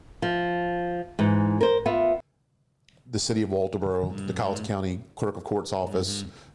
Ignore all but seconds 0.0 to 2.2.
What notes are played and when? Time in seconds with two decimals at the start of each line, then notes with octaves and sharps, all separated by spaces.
0.22 F3
1.19 G#2 E3
1.61 A#4 C5
1.86 B3 F4 E5